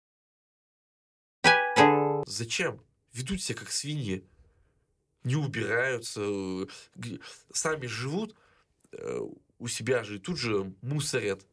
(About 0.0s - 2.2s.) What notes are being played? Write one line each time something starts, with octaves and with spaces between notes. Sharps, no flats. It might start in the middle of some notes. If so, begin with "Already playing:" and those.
G4 B4 G#5
D3 G#4 A4 B4